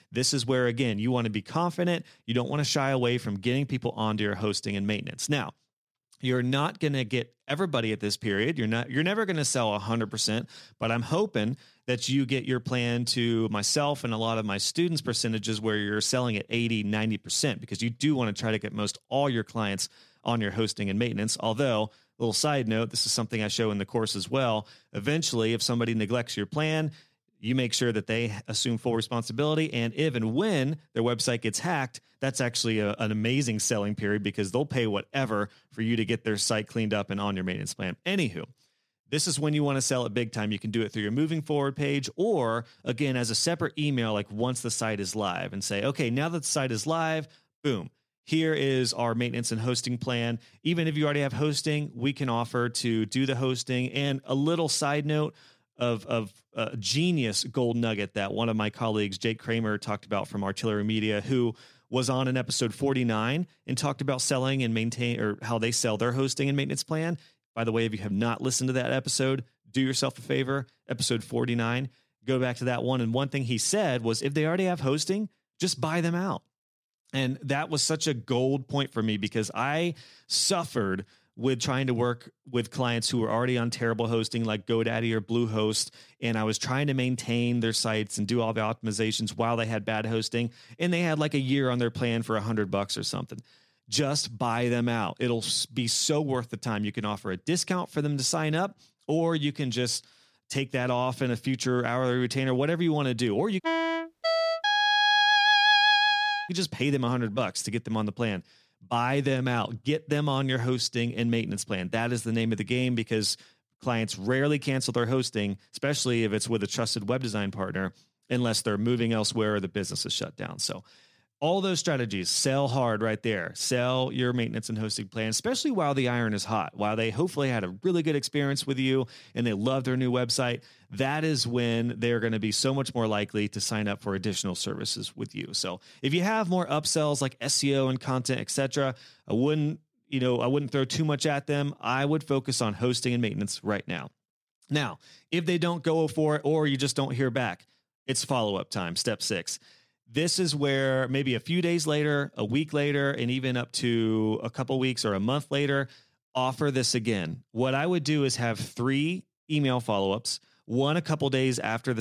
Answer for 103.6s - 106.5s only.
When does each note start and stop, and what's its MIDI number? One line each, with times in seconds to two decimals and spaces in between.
103.65 104.01 64
104.25 104.55 76
104.64 106.43 80